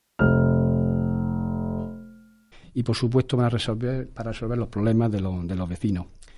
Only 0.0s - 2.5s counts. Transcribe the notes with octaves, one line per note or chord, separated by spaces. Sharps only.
F1 F6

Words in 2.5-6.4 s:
y, por supuesto, para resolver, para resolver los problemas de, de los vecinos.